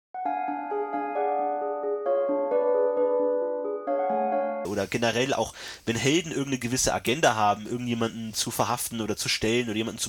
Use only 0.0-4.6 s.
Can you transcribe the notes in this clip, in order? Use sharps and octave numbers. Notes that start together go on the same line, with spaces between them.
F#5
D4 F5 G#5
D4 F5 G#5
G#4 F5 G#5
D4 F5 G#5
G#4 D5 F#5
D4
G#4
G#4
F4 C#5 F5
D4
D4 B4 D5
G#4
D4 B4 D5
D4
F4
G#4
D4 C#5 F5
F#5
A3 F5 G#5
D4 C#5 F5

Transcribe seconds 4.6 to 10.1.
Oder generell auch, wenn Helden irgendeine gewisse Agenda haben, irgendjemanden zu verhaften oder zu stellen oder jemanden zu